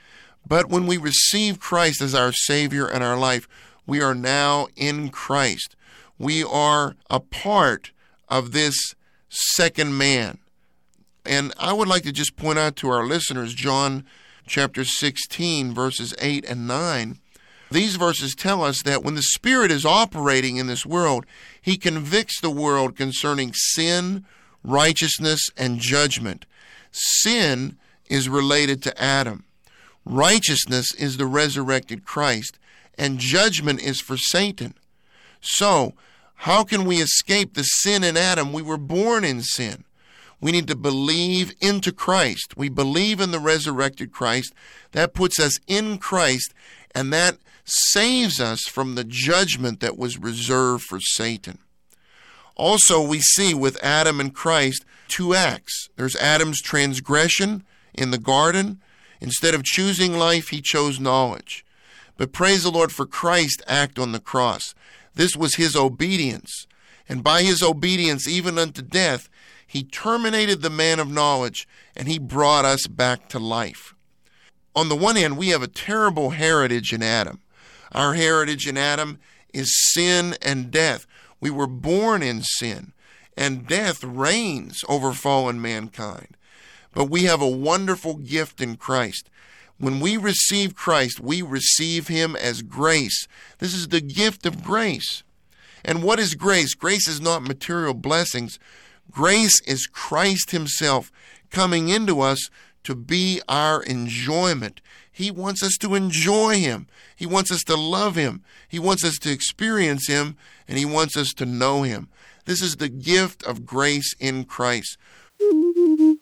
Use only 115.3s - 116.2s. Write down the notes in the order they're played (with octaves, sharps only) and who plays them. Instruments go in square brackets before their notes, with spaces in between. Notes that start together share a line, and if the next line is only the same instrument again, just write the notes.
[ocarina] G#4
D#4
F4
F4
D#4
D#4